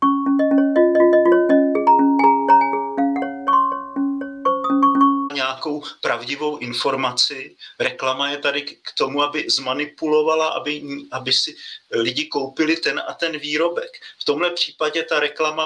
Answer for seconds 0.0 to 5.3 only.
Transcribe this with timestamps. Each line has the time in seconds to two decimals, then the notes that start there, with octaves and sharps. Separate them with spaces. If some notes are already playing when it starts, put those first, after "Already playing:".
0.02 C#4 C#6
0.26 C#4
0.39 D#5
0.51 C#4
0.58 C#5
0.76 F4 D#5
0.95 F4 D#5
1.13 D#5
1.26 F4
1.32 C#5
1.49 C#4 D#5
1.75 G#4
1.87 A#5
1.99 C#4
2.19 G#5
2.23 G#4 A#5
2.49 C#5 A#5
2.61 G#5
2.73 G#4
2.98 C#4 F5
3.16 F#5
3.22 C#5
3.47 C#5 C#6
3.53 C6
3.72 C#5
3.96 C#4
4.21 C#5
4.45 C5 C#6
4.64 D#6
4.70 C#4
4.83 C#6
4.95 C#4
5.01 C#6